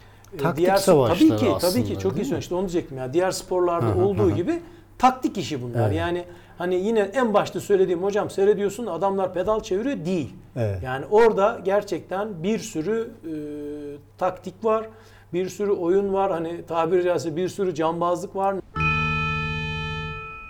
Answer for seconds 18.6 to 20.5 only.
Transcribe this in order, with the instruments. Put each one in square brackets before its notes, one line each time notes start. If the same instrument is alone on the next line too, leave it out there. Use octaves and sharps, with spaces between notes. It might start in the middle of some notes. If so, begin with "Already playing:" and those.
[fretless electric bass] F#1 D#2 [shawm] A4 [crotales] E6 D#7